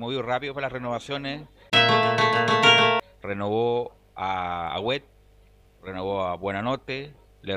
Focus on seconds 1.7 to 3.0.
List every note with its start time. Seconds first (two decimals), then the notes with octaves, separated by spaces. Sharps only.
1.73 A#2 E5
1.89 A3
2.03 A#2
2.18 A3
2.33 A#2
2.48 A3
2.63 A#2 A#4
2.78 A3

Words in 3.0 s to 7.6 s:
renovó a, a Wet, renovó a Buenanote, le